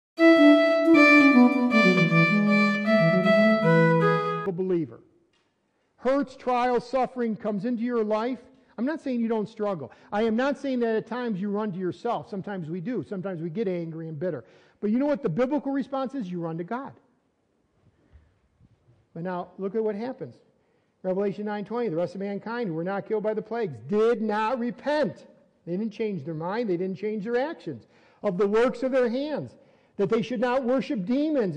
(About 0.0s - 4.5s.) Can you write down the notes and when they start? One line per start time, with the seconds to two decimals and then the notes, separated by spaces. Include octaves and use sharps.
0.19 E4 E5
0.38 D4
0.86 E4
0.95 D4 D5
1.08 D4
1.21 C#4
1.33 B3
1.53 B3
1.72 A3 D5
1.84 F#3
1.97 E3
2.10 E3 D5
2.30 G#3
2.48 D5
2.86 A3 E5
2.99 E3
3.12 F#3
3.24 G#3 E5
3.34 G#3
3.44 A3
3.62 E3 B4
4.02 G#4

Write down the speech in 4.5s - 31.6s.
a believer. Hurts, trials, suffering comes into your life. I'm not saying you don't struggle. I am not saying that at times you run to yourself. Sometimes we do. Sometimes we get angry and bitter. But you know what the biblical response is? You run to God. But now look at what happens. Revelation 9:20, the rest of mankind who were not killed by the plagues did not repent. They didn't change their mind, they didn't change their actions of the works of their hands. That they should not worship demons